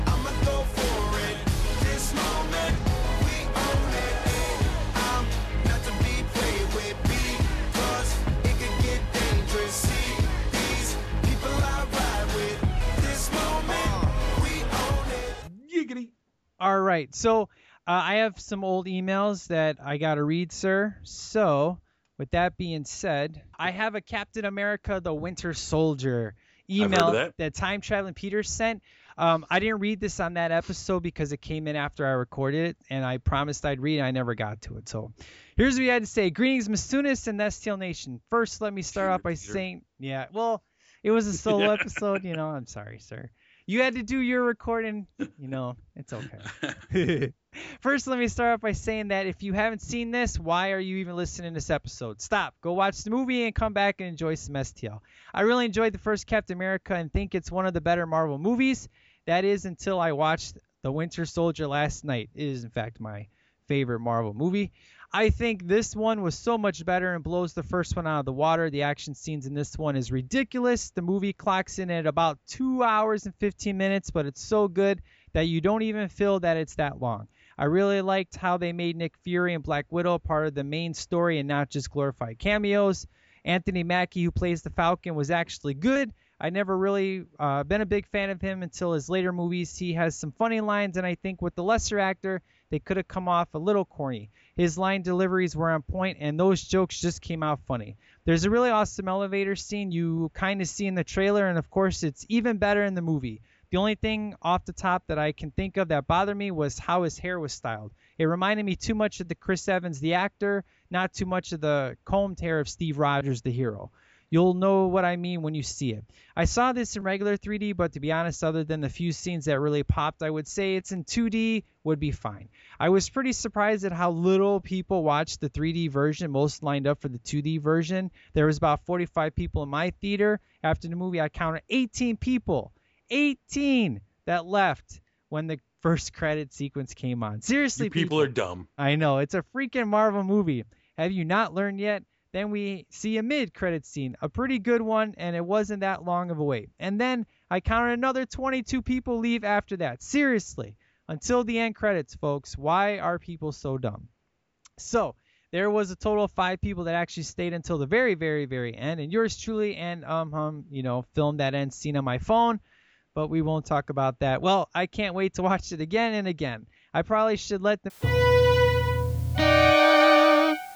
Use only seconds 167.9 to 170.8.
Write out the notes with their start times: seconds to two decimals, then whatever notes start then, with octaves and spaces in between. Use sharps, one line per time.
168.03 E2 A#2 C#3 B4
169.39 D#4 D5 F#5 G5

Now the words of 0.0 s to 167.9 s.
I'ma go for it. This moment, we own it. I'm not to be played with because it could get dangerous. See these people I ride with. This moment, we own it. Giggity. All right. So uh, I have some old emails that I got to read, sir. So with that being said, I have a Captain America the Winter Soldier email that. that. time traveling Peter sent. Um, I didn't read this on that episode because it came in after I recorded it, and I promised I'd read it. And I never got to it. So here's what he had to say: Greetings, Masunis and STL Nation. First, let me start off by Peter. saying, yeah, well, it was a solo episode. You know, I'm sorry, sir. You had to do your recording. You know, it's okay. First, let me start off by saying that if you haven't seen this, why are you even listening to this episode? Stop, go watch the movie, and come back and enjoy some STL. I really enjoyed the first Captain America and think it's one of the better Marvel movies. That is until I watched The Winter Soldier last night. It is, in fact, my favorite Marvel movie. I think this one was so much better and blows the first one out of the water. The action scenes in this one is ridiculous. The movie clocks in at about 2 hours and 15 minutes, but it's so good that you don't even feel that it's that long. I really liked how they made Nick Fury and Black Widow part of the main story and not just glorified cameos. Anthony Mackie, who plays the Falcon, was actually good. I never really uh, been a big fan of him until his later movies. He has some funny lines, and I think with the lesser actor, they could have come off a little corny. His line deliveries were on point, and those jokes just came out funny. There's a really awesome elevator scene you kind of see in the trailer, and of course, it's even better in the movie. The only thing off the top that I can think of that bothered me was how his hair was styled. It reminded me too much of the Chris Evans, the actor, not too much of the combed hair of Steve Rogers, the hero. You'll know what I mean when you see it. I saw this in regular 3D, but to be honest, other than the few scenes that really popped, I would say it's in 2D would be fine. I was pretty surprised at how little people watched the 3D version. Most lined up for the 2D version. There was about 45 people in my theater. After the movie, I counted 18 people. 18 that left when the first credit sequence came on. Seriously, You people are dumb. I know it's a freaking Marvel movie. Have you not learned yet? Then we see a mid-credit scene, a pretty good one, and it wasn't that long of a wait. And then I counted another 22 people leave after that. Seriously, until the end credits, folks. Why are people so dumb? So there was a total of five people that actually stayed until the very, very, very end. And yours truly and um, um you know, filmed that end scene on my phone but we won't talk about that. Well, I can't wait to watch it again and again. I probably should let the